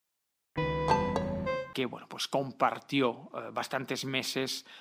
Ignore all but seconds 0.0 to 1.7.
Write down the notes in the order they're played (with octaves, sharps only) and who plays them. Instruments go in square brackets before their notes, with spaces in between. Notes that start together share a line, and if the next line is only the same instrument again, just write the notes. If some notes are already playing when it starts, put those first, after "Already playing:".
[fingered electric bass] C#2 D#3 [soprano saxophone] B4
[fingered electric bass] F#1 E2 G3 [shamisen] F3 G4 A5
[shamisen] C#5
[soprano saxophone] C5